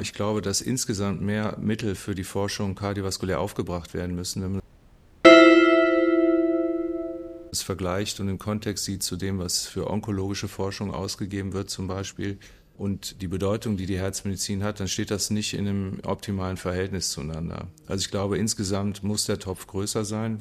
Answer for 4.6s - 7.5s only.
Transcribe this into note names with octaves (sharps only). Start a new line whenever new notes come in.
E4 F4 C5 E5 E6